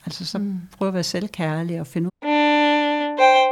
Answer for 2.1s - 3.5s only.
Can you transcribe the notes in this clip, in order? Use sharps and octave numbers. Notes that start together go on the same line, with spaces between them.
D4
C5 G5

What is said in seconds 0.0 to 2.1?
Altså så mm. prøve at være selvkærlig og finde